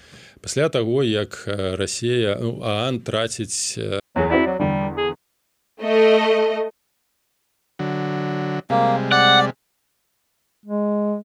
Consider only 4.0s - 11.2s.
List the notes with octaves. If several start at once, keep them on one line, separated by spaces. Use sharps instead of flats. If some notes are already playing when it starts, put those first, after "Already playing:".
E2 F#3 G#4
C4 E4 F#4 D5
F#3
E2 D3 G3
G#4
A3 D#5
D3 F#3
C3 G3 G#3 A#3
D5 F#5
G#3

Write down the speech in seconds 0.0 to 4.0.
пасля таго як Росія ну, Аан траціць